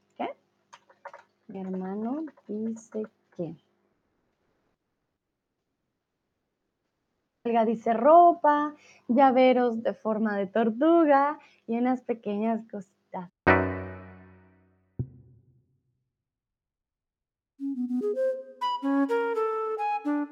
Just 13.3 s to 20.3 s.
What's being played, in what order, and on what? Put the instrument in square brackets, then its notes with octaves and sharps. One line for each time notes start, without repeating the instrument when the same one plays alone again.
[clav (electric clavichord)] F#2 D#4 F#4 B4 D5 E5
[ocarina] C#4
B3
B3
G#4
C5
[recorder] B5
C#4
A#4
A4
G#5
D4